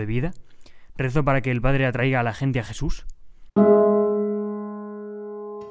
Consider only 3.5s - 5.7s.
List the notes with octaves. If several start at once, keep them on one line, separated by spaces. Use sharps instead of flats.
G#3 E5